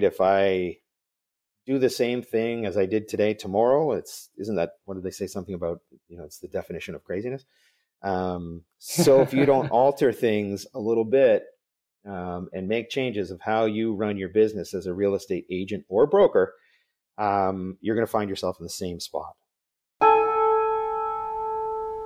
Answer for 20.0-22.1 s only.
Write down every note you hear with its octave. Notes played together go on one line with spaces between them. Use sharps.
A4 G#5